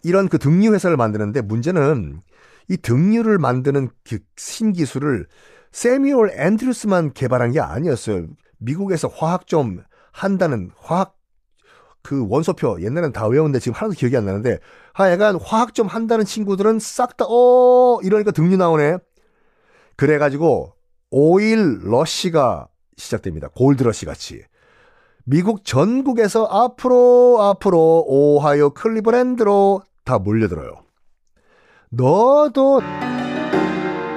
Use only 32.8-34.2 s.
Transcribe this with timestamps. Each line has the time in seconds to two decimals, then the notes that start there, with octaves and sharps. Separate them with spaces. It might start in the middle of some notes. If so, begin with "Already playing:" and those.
Already playing: F2 D3 F#3 D4
33.01 B3
33.18 D4
33.36 D#4
33.53 F2 D#3 F#3 A#3 F4